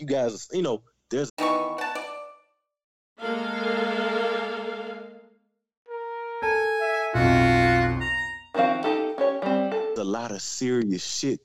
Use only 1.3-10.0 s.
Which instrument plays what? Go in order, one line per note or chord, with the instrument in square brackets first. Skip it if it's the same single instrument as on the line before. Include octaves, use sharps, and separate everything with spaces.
[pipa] D#3 E3 B3 C#6
F#5 A5
D5
[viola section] G#3 A#3 A4 A#4 F5
[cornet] A#4
[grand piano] A4 [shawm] G#5
[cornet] E5
[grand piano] B1 F2 [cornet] F4 [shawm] F#4
[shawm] A#5
[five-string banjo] D#3 F3 C4 F#4 F5
D#4 G4 A4
C#4 G4 C#5
G3 C4
A4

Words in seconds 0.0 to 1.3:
you guys, you know, there's